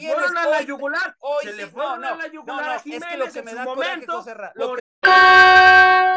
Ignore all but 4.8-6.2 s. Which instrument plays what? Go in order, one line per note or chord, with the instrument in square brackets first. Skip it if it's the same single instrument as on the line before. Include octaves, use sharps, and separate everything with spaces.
[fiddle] F#4 [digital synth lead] G6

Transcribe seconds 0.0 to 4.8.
fueron a la yugular. Se le fueron a la yugular a Jiménez en su momento. Por